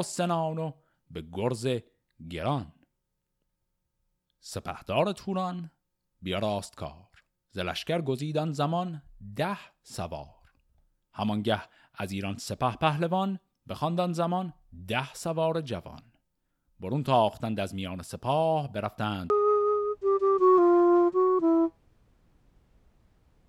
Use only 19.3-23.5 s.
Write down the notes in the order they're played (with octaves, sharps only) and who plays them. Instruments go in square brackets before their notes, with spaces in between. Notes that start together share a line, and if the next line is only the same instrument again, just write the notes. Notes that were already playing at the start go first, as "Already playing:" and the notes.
Already playing: [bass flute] G#4
G4
G4
F#4
F4
F#4
E4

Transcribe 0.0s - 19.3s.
سنان و به گرز گران. سپهدار توران بیا راست کار زلشکر گزیدان زمان ده سوار. همانگه از ایران سپه پهلوان بخواندان زمان ده سوار جوان. برون تاختند از میان سپاه برفتند